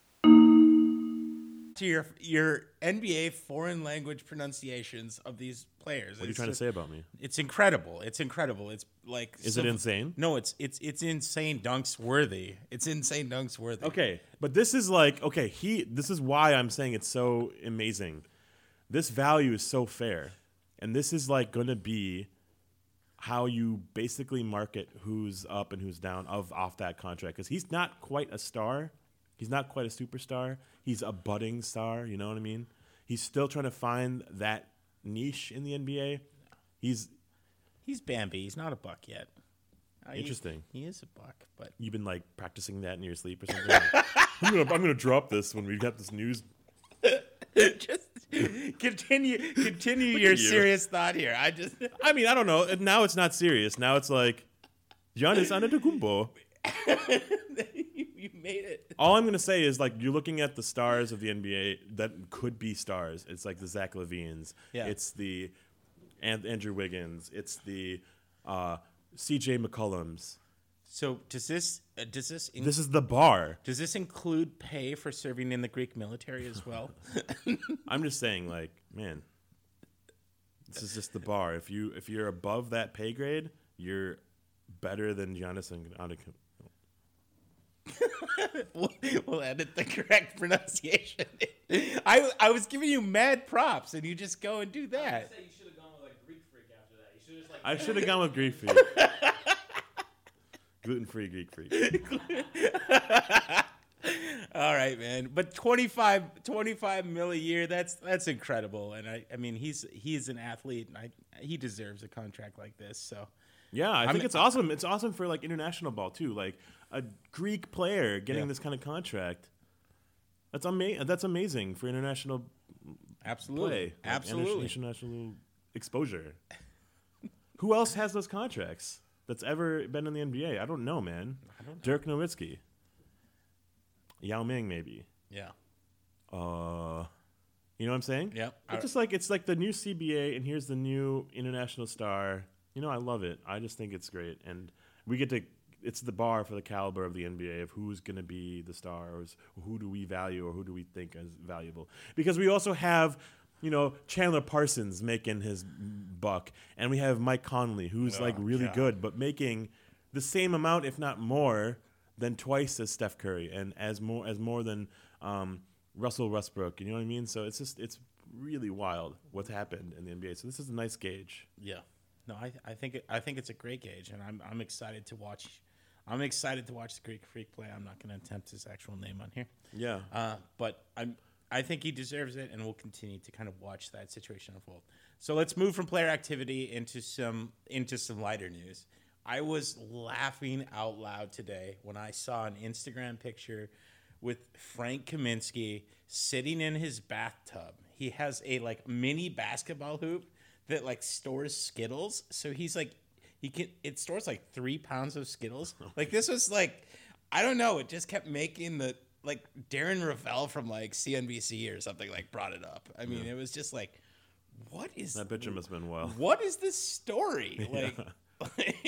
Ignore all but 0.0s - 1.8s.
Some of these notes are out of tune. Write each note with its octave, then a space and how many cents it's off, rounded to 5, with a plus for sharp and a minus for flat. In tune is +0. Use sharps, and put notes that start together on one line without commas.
A#3 +0 D#4 +20